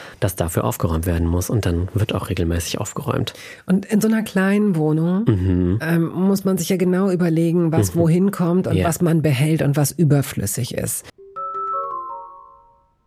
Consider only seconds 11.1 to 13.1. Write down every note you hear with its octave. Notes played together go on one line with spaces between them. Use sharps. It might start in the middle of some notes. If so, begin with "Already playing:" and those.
G4
C#5 E6
G4 E6
E6
A#4 C#5 C#6
C#6
F4 C6
A#4 C#5 A#5